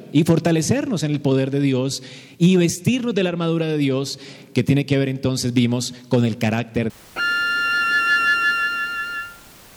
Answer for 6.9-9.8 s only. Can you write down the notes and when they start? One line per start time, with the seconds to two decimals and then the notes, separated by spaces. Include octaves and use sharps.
7.18 F6 A6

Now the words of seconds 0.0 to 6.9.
y fortalecernos en el poder de Dios y vestirnos de la armadura de Dios, que tiene que ver entonces, vimos, con el carácter